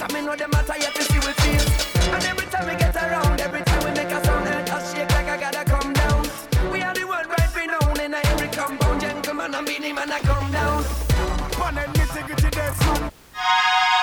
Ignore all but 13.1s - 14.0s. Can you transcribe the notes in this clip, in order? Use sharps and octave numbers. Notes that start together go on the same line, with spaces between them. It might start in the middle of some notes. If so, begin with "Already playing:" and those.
F#5 A#5 C6 D#6 G#6 A#6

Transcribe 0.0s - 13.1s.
I me know them a tired to see we face. And every time we get around, every time we make a sound, earth a shake like I gotta come down. We are the world right renowned in every compound. Gentleman and Beenie Man I come down. One and nitty gritty death